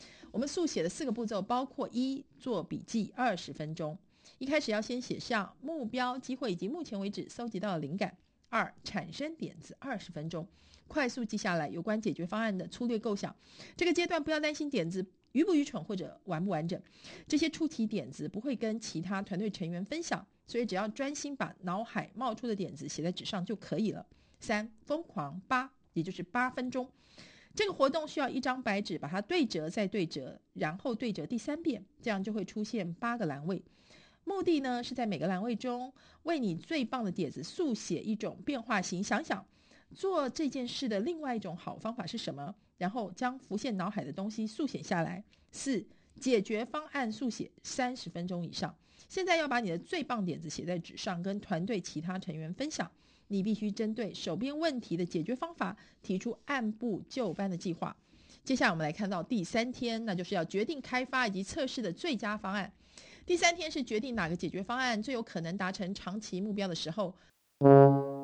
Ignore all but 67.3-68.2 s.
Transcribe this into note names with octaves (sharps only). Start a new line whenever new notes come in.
C#3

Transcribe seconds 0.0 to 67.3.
我们速写的四个步骤包括：一、做笔记二十分钟，一开始要先写下目标、机会以及目前为止搜集到的灵感；二、产生点子二十分钟，快速记下来有关解决方案的粗略构想。这个阶段不要担心点子愚不愚蠢或者完不完整，这些出题点子不会跟其他团队成员分享，所以只要专心把脑海冒出的点子写在纸上就可以了。三、疯狂八，也就是八分钟，这个活动需要一张白纸，把它对折再对折，然后对折第三遍，这样就会出现八个栏位。目的呢是在每个栏位中为你最棒的点子速写一种变化型，想想。做这件事的另外一种好方法是什么？然后将浮现脑海的东西速写下来。四、解决方案速写三十分钟以上。现在要把你的最棒点子写在纸上，跟团队其他成员分享。你必须针对手边问题的解决方法，提出按部就班的计划。接下来我们来看到第三天，那就是要决定开发以及测试的最佳方案。第三天是决定哪个解决方案最有可能达成长期目标的时候，